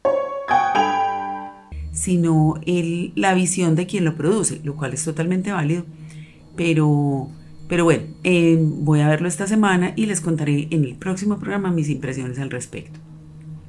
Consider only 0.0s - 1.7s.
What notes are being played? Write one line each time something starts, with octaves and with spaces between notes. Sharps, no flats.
C#5
F#5 G5 C#6 D#6 G#6
G2 A4 G5 B5 G#6 F7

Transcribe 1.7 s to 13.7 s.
sino la visión de quien lo produce, lo cual es totalmente válido. Pero pero bueno, eh, voy a verlo esta semana y les contaré en el próximo programa mis impresiones al respecto.